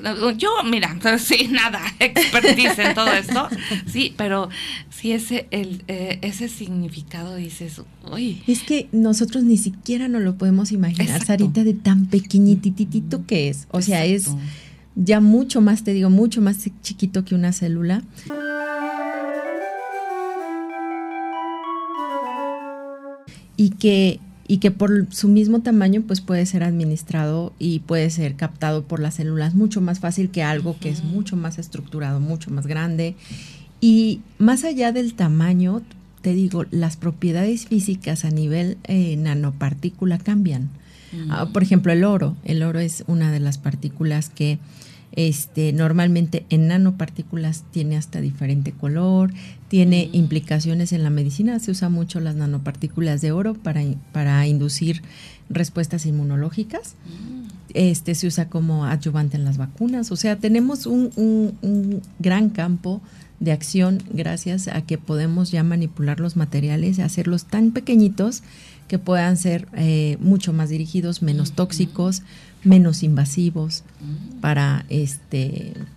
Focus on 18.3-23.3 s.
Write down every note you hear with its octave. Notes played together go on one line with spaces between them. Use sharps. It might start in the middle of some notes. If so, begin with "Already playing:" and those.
Already playing: D4
G6
A5
G5
E5
C#5
D5
D4
E4 F#5
F#4
G4 G5
B4 F#5
G4 G5
F#4
E4
E4 G5
F#5
G5
B5
C#6
D4 B5
C#4 B5
B3 A5
C#4
C#4